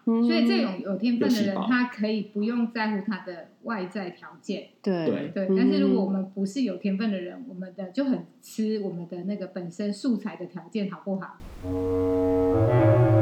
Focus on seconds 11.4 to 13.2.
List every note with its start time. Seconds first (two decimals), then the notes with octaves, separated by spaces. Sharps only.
11.62 F#2
12.53 A2
12.66 B2
12.79 A2
12.92 B2
13.05 A2